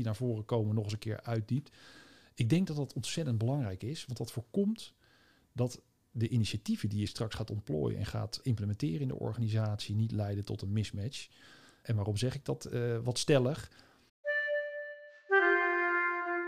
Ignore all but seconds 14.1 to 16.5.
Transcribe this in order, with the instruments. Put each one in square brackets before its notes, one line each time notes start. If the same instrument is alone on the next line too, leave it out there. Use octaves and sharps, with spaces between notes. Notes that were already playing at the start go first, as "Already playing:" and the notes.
[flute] D5
G4
F4
F4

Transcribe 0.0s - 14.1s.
naar voren komen nog eens een keer uitdiept. Ik denk dat dat ontzettend belangrijk is, want dat voorkomt dat de initiatieven die je straks gaat ontplooien en gaat implementeren in de organisatie niet leiden tot een mismatch. En waarom zeg ik dat eh, wat stellig?